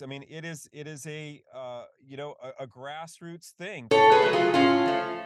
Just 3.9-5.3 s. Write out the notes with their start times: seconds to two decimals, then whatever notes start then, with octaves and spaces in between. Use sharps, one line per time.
3.91 A2 A4 C#5
4.11 G#4 B4
4.22 F#3 A3
4.33 F4 G#4
4.54 A2 C#4 F4
4.86 F3 A3